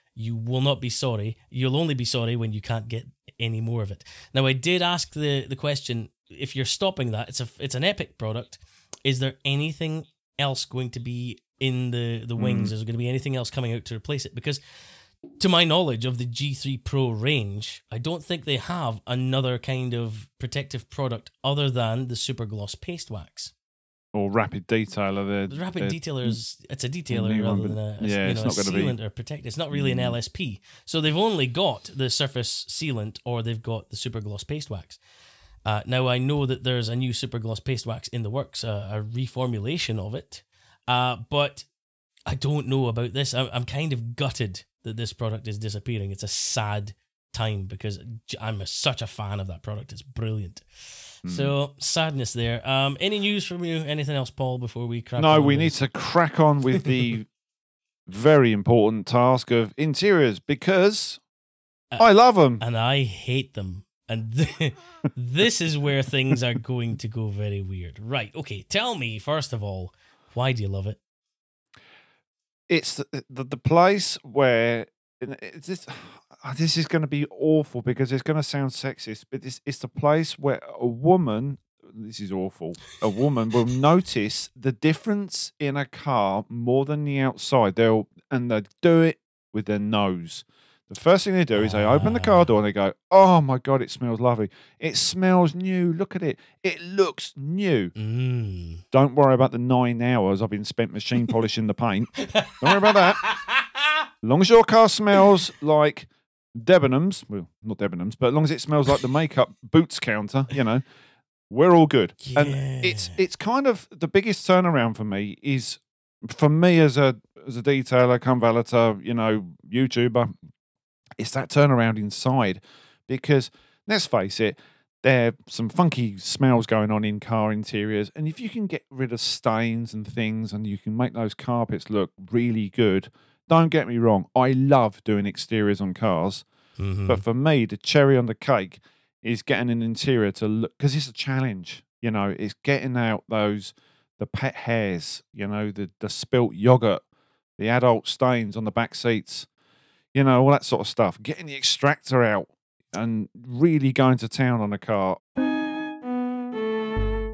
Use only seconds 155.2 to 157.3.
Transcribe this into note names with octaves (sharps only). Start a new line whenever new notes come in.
C4 D#4 G#5
B3
A3 A4
G1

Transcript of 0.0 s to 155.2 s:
You will not be sorry. You'll only be sorry when you can't get any more of it. Now, I did ask the, the question if you're stopping that, it's a it's an epic product. Is there anything else going to be in the, the wings? Is there going to be anything else coming out to replace it? Because to my knowledge of the G3 Pro range, I don't think they have another kind of protective product other than the Super Gloss Paste Wax. or rapid detailer. The Rapid they're- Detailer's it's a detailer new one, rather than a, yeah, you it's know, not a gonna be- sealant or protect. It's not really an Mm. LSP. So they've only got the surface sealant or they've got the Super Gloss Paste Wax. Uh, now I know that there's a new Super Gloss Paste Wax in the works, uh, a reformulation of it, uh, but I don't know about this. I'm, I'm kind of gutted that this product is disappearing. It's a sad time because I'm a, such a fan of that product. It's brilliant. Hmm. So sadness there. Um, any news from you? Anything else, Paul? Before we crack No, we with need to crack on with the very important task of interiors because I love them. and I hate them. And th- this is where things are going to go very weird. Right. Okay. Tell me, first of all, why do you love it? It's the, the, the place where it's this, ah, this is going to be awful because it's going to sound sexist, but it's, it's the place where a woman, this is awful, a woman will notice the difference in a car more than the outside. They'll, and they do it with their nose. The first thing they do is they open the car door and they go, Oh my God, it smells lovely. It smells new. Look at it. It looks new. Mm. Don't worry about the nine hours I've been spent machine polishing the paint. Don't worry about that. As long as your car smells like Debenhams, well, not Debenhams, but as long as it smells like the makeup boots counter, you know, we're all good. And it's it's kind of the biggest turnaround for me is for me as a as a detailer, come valeter, you know, YouTuber, it's that turnaround inside because let's face it, there are some funky smells going on in car interiors, and if you can get rid of stains and things, and you can make those carpets look really good. Don't get me wrong, I love doing exteriors on cars, Mhm. but for me, the cherry on the cake is getting an interior to look because it's a challenge. You know, it's getting out those the pet hairs. You know, the the spilt yogurt, the adult stains on the back seats. You know, all that sort of stuff. Getting the extractor out and really going to town on a car.